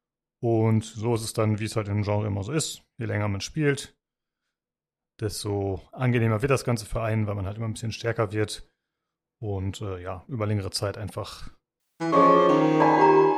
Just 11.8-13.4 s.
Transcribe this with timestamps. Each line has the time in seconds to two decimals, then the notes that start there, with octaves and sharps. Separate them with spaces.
12.01 E3
12.12 F3 C#4 G#4 C5 D#5 C#6
12.49 D#3
12.80 D5 G#5 B5
12.97 F4 G4 A#5